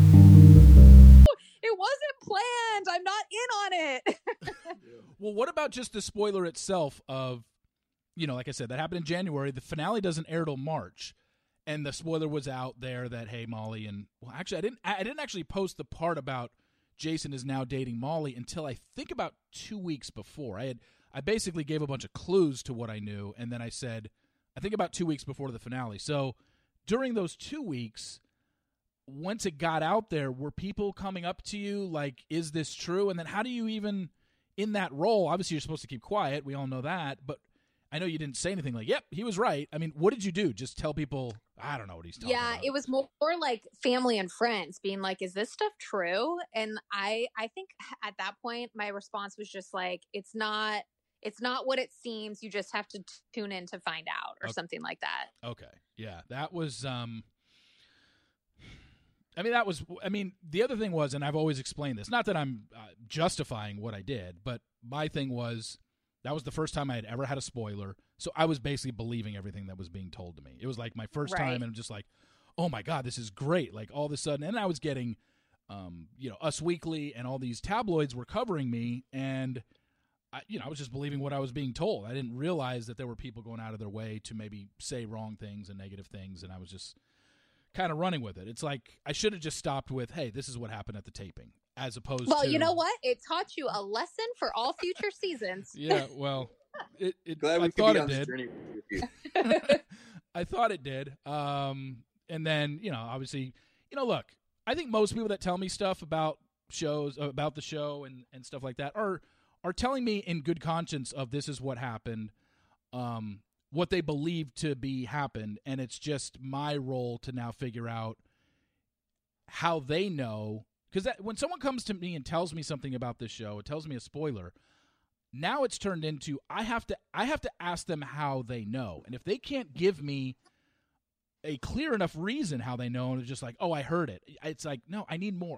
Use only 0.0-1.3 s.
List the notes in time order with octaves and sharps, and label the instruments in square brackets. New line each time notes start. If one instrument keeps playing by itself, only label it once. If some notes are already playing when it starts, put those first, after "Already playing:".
Already playing: [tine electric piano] G2 D#3
G2
D#3
C2
C2
C2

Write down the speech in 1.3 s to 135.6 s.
It wasn't planned. I'm not in on it. Well, what about just the spoiler itself of you know, like I said, that happened in January. The finale doesn't air till March, and the spoiler was out there that hey, Molly and well, actually, I didn't I didn't actually post the part about Jason is now dating Molly until I think about two weeks before. I had I basically gave a bunch of clues to what I knew, and then I said I think about two weeks before the finale. So during those two weeks, once it got out there, were people coming up to you like, "Is this true?" And then how do you even in that role? Obviously, you're supposed to keep quiet. We all know that, but I know you didn't say anything like, "Yep, he was right." I mean, what did you do? Just tell people, "I don't know what he's talking yeah, about." it was more, more like family and friends being like, "Is this stuff true?" And I, I think at that point, my response was just like, "It's not." It's not what it seems. You just have to tune in to find out, or Okay. something like that. Okay. Yeah, that was um I mean that was I mean the other thing was and I've always explained this, not that I'm uh, justifying what I did, but my thing was that was the first time I had ever had a spoiler. So I was basically believing everything that was being told to me. It was like my first Right. time and I'm just like, "Oh my god, this is great." Like all of a sudden and I was getting um you know, Us Weekly and all these tabloids were covering me and I, you know, I was just believing what I was being told. I didn't realize that there were people going out of their way to maybe say wrong things and negative things, and I was just kind of running with it. It's like I should have just stopped with, "Hey, this is what happened at the taping," as opposed Well, to. Well, you know what? It taught you a lesson for all future seasons. Yeah, well, it. it Glad we I thought be it on did. journey with you. I thought it did. Um, and then you know, obviously, you know, look, I think most people that tell me stuff about shows about the show and and stuff like that are are telling me in good conscience of this is what happened, um, what they believe to be happened, and it's just my role to now figure out how they know because when someone comes to me and tells me something about this show, it tells me a spoiler. Now it's turned into I have to I have to ask them how they know, and if they can't give me a clear enough reason how they know, and it's just like, oh, I heard it. It's like, no, I need more.